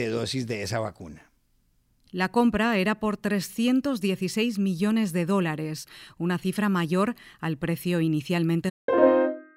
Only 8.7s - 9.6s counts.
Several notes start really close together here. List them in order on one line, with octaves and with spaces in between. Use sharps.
C5 F4 D#4 C4 D#5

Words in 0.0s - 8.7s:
de dosis de esa vacuna. La compra era por 316 millones de dólares, una cifra mayor al precio inicialmente